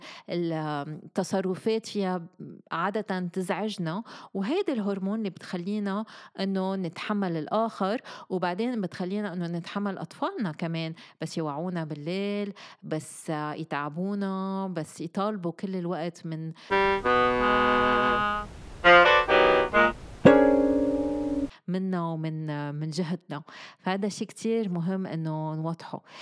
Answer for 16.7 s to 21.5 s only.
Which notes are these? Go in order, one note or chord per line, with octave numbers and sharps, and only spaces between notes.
G3
B2 B3
G#3
F3
F#4 A4 B4 C5 D5
D#3 E3 F#3 B3 D#4 G4
A#2 G#3
C#4 D4 G#4 A#4 C5 C#5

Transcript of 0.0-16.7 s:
التصرفات فيها عادة تزعجنا. وهيدي الهرمون اللي بتخلينا إنه نتحمل الآخر وبعدين بتخلينا إنه نتحمل أطفالنا كمان. بس يوعونا بالليل بس يتعبونا بس يطالبوا كل الوقت من